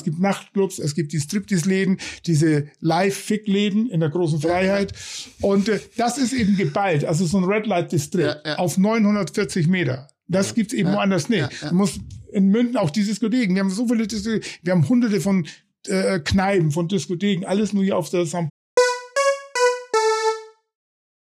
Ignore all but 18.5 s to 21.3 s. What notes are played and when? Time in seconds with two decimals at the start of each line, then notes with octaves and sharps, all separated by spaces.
18.77 B4
19.16 C#5
19.55 B4
19.94 A4